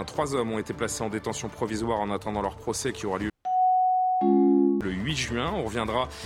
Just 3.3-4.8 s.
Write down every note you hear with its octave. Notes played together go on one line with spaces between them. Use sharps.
F#5
G#3 C#4 F4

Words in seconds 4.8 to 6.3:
le 8 juin. On reviendra